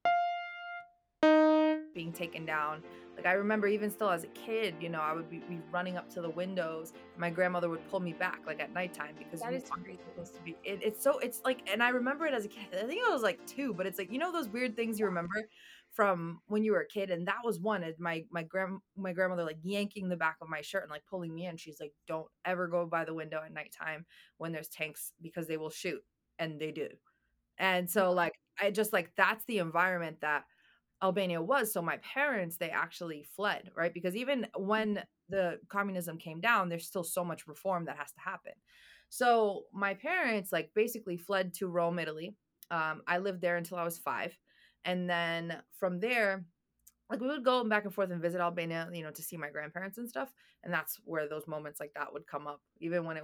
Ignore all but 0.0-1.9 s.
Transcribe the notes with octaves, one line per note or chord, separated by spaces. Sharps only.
F5
D#4